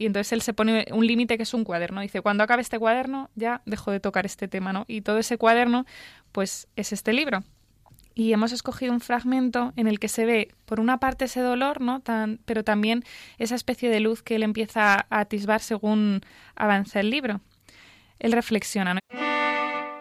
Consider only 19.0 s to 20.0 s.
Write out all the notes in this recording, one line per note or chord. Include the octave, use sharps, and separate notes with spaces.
B3 D4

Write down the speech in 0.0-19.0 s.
Y entonces él se pone un límite que es un cuaderno. Dice, cuando acabe este cuaderno, ya dejo de tocar este tema, ¿no? Y todo ese cuaderno, pues es este libro. Y hemos escogido un fragmento en el que se ve, por una parte, ese dolor, ¿no? Tan, pero también esa especie de luz que él empieza a atisbar según avanza el libro. Él reflexiona, ¿no?